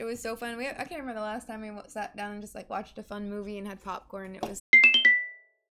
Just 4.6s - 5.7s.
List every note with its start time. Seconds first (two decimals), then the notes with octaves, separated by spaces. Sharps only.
4.73 C7
4.84 E7
4.94 G7
5.05 B6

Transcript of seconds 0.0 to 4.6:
It was so fun. We I can't remember the last time we sat down and just like watched a fun movie and had popcorn. It was